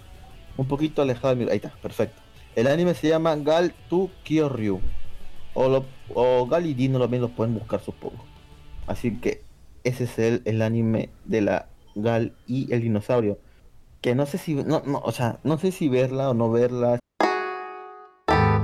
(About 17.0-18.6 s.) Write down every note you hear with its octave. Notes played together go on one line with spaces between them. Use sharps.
F#4 G#4
D#2 G#2 B3 G4 A4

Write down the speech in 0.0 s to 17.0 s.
Un poquito alejado del micrófono. Ahí está, perfecto. El anime se llama Gal Tu Kyoryu. O, lo, o Gal y Dino también lo pueden buscar, supongo. Así que ese es el, el anime de la Gal y el dinosaurio. Que no sé si, no, no, o sea, no sé si verla o no verla,